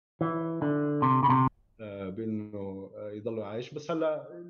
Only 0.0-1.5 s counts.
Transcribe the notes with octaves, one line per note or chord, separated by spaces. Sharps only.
E3
D3
C3
C#3
C3